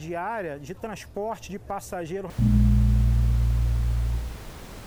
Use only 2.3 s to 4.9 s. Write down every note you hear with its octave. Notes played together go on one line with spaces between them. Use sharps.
A#1 G#3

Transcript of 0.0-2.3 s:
diária de transporte de passageiros